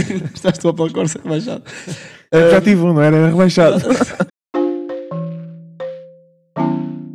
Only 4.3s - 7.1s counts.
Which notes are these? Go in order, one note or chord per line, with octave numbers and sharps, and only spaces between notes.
D4 F4 C5 F5 G#5
C5
E3
C5
D#3 F#3 B3 C#4 E4 G#5